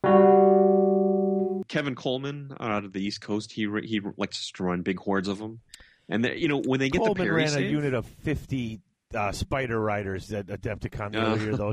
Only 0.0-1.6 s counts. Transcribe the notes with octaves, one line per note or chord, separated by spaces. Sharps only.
G3 F#4